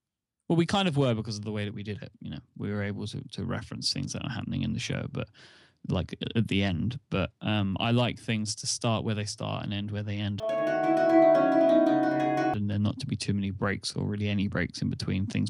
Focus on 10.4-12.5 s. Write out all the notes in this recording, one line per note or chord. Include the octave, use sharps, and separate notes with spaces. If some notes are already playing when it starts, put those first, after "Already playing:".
Already playing: A3
C#5
D#3
F#4
A3 E4
F#4
D#3 E4
D#4
F#3 C#4
E4
B3
D#4
C#3 D#4
F#4
C#3
G#4
E3 F#4